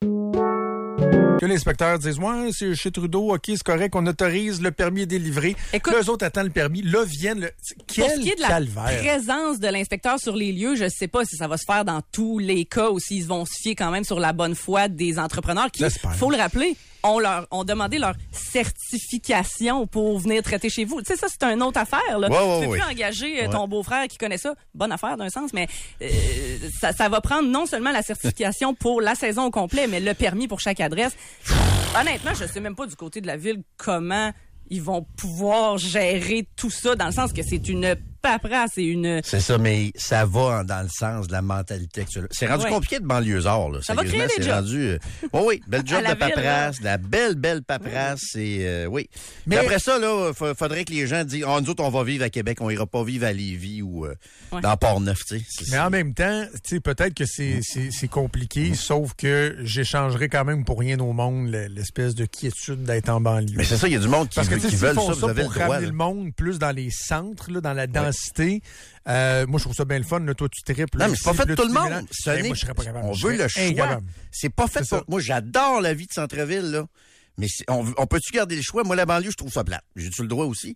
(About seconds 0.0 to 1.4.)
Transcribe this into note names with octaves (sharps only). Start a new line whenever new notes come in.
G#3
F#4 A4
D3 F#3 C#5
F3 G3 C4 D4 G4 A#4